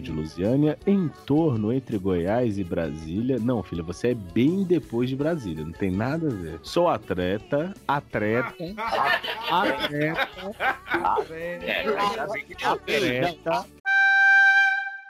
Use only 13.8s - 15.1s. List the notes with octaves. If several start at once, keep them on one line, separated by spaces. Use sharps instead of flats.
G5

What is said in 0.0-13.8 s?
de Lusiânia, em torno entre Goiás e Brasília. Não, filha, você é bem depois de Brasília, não tem nada a ver. Sou atleta, atleta, atleta, atleta.